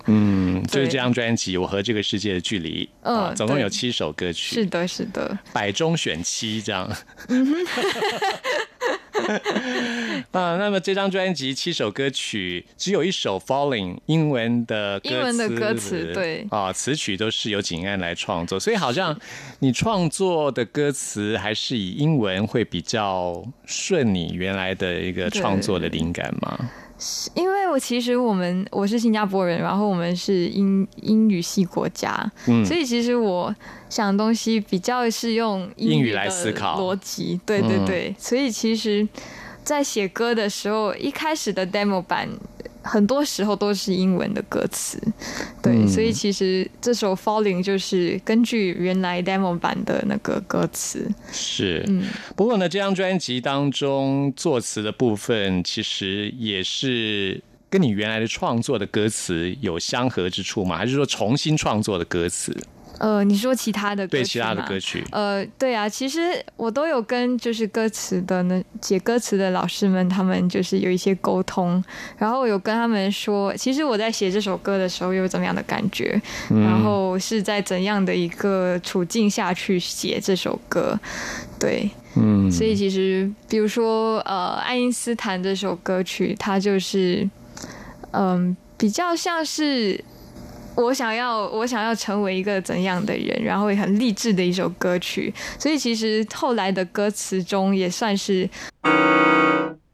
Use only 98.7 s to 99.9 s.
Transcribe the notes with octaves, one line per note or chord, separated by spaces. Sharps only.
D#3 F#3 C#4 D#4 E4 B4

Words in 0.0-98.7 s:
嗯，就是这张专辑《我和这个世界的距离》嗯啊，总共有七首歌曲，是的，是的，百中选七这样。嗯 啊，那么这张专辑七首歌曲，只有一首《Falling》英文的歌词，英文的歌词对。啊，词曲都是由景安来创作，所以好像你创作的歌词还是以英文会比较顺你原来的一个创作的灵感吗？因为我其实我们我是新加坡人，然后我们是英英语系国家，嗯。所以其实我想的东西比较是用英语的来思考。逻辑，对对对，所以其实，在写歌的时候，一开始的 demo 版。很多时候都是英文的歌词，对，嗯所以其实这首《Falling》就是根据原来 demo 版的那个歌词，是，嗯 不过呢，这张专辑当中作词的部分，其实也是跟你原来的创作的歌词有相合之处吗？还是说重新创作的歌词？呃，你说其他的歌曲对其他的歌曲，呃，对啊，其实我都有跟就是歌词的那写歌词的老师们，他们就是有一些沟通，然后有跟他们说，其实我在写这首歌的时候有怎么样的感觉，嗯然后是在怎样的一个处境下去写这首歌，对，嗯，所以其实比如说呃，爱因斯坦这首歌曲，它就是嗯、比较像是。我想要，我想要成为一个怎样的人，然后也很励志的一首歌曲，所以其实后来的歌词中也算是